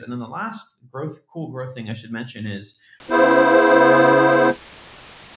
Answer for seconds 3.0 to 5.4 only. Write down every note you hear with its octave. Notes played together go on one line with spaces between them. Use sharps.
C#3 B3 E4 C5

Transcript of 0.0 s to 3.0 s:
And then the last growth, cool growth thing I should mention is